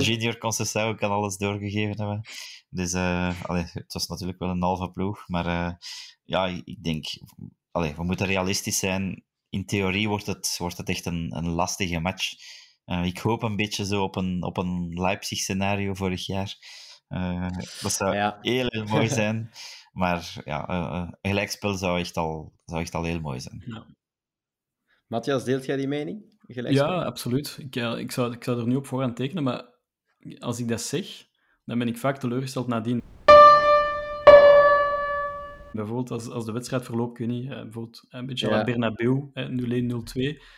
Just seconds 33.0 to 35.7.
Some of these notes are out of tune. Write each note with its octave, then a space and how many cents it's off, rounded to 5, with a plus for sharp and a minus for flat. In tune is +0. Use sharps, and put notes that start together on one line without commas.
D5 +10
D5 -35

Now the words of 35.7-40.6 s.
Bijvoorbeeld als, als de wedstrijd verloopt, ik weet niet, eh, bijvoorbeeld een beetje Ja. aan Bernabeu, hè, 0-1, 0-2.